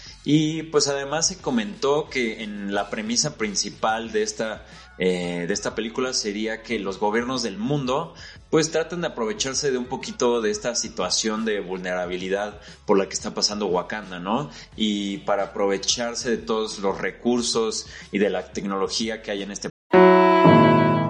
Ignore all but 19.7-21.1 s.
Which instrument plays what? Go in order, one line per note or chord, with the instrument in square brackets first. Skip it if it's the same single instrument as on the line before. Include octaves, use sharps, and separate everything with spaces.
[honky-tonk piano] F#3 [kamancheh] E4
[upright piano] G#1 A#2